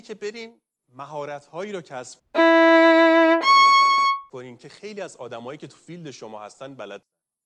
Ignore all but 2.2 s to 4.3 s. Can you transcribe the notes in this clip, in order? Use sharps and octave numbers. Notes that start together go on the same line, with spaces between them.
E4
C#6